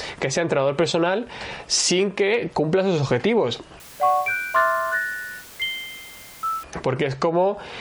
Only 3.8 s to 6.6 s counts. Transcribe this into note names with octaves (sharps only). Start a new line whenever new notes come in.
D5 F#5 C#6
F#6 G6 D7
E5 C6 D6 F6 F#6 A6
F#6 A6 A#6
C7 G7
E6